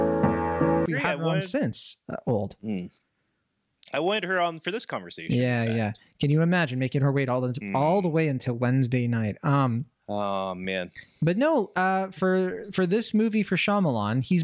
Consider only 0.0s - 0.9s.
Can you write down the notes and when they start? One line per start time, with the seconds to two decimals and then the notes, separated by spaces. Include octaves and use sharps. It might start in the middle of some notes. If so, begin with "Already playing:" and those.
Already playing: E2 E3 A3 C#4
0.23 E2
0.60 E3 A3 C#4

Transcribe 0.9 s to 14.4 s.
we agree. had I her on wanted- since uh, Old. I wanted her on for this conversation. Yeah, yeah. Can you imagine making her wait all the Mm. all the way until Wednesday night? Um, Oh man. But no, uh, for for this movie for Shyamalan, he's